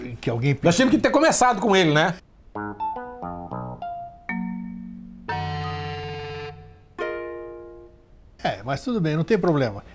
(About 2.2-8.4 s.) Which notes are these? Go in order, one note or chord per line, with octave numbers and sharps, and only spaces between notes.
G#2
A5
B3
F2
B1
F5
F#3 A#3
F#2 D#3 A4 F#5
D#6
F4 G#4 A#4 D#5